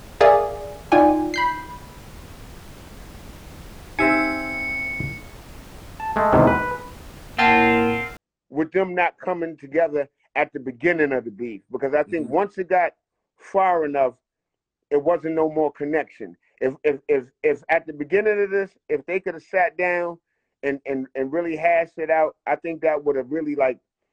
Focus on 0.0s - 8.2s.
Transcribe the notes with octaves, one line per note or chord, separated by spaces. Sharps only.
G#4 A#4 D5 E5 F5 G#5
D#4 F4 D5 G5 G#5
B5 G6 C7
C4 D#4 G4 E5 G#5 C#7
A5
G#3 A3
E2 G#2 C3 D#3
B4
A2 A#3 C4 F4 F#5 G5 A5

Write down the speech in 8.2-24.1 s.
with them not coming together at the beginning of the beef because I think Mhm. once it got far enough, it wasn't no more connection. If if if if at the beginning of this, if they could have sat down and and and really hashed it out, I think that would have really like